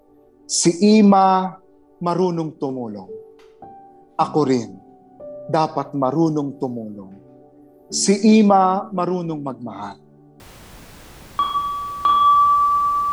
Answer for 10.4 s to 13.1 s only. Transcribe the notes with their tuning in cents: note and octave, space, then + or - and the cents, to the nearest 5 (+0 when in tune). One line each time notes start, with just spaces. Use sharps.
D6 -40
D6 -25